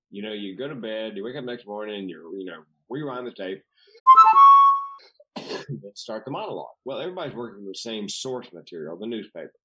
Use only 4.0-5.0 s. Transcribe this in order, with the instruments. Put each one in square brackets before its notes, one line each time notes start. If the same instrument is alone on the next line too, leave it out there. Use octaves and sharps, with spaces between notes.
[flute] C6
E6
A5
C#6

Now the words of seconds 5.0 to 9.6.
and start the monologue. Well, everybody's working from the same source material, the newspaper.